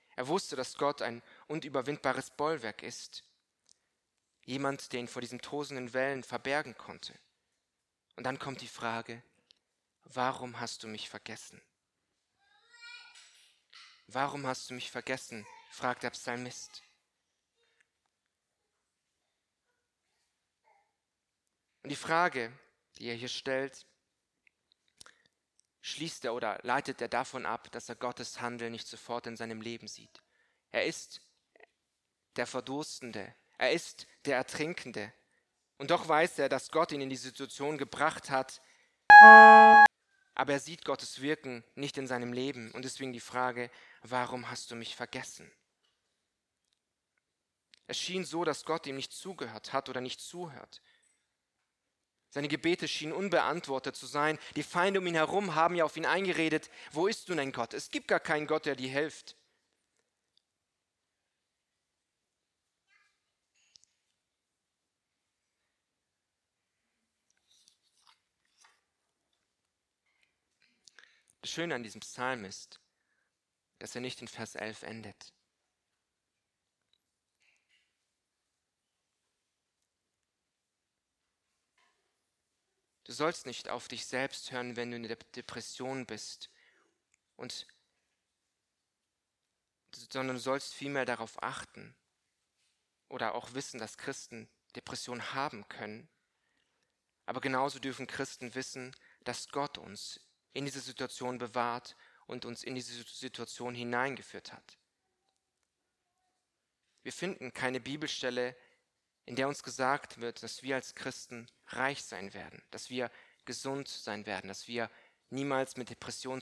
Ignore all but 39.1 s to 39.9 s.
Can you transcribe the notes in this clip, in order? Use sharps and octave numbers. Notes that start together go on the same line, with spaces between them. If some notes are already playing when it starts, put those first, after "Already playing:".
Already playing: G#5
A3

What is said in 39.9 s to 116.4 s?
aber er sieht Gottes Wirken nicht in seinem Leben. Und deswegen die Frage, warum hast du mich vergessen? Es schien so, dass Gott ihm nicht zugehört hat oder nicht zuhört. Seine Gebete schienen unbeantwortet zu sein. Die Feinde um ihn herum haben ja auf ihn eingeredet, wo ist nun ein Gott? Es gibt gar keinen Gott, der dir hilft. Das Schöne an diesem Psalm ist, dass er nicht in Vers 11 endet. Du sollst nicht auf dich selbst hören, wenn du in der Depression bist, und, sondern du sollst vielmehr darauf achten oder auch wissen, dass Christen Depression haben können. Aber genauso dürfen Christen wissen, dass Gott uns in diese Situation bewahrt und uns in diese Situation hineingeführt hat. Wir finden keine Bibelstelle, in der uns gesagt wird, dass wir als Christen reich sein werden, dass wir gesund sein werden, dass wir niemals mit Depressionen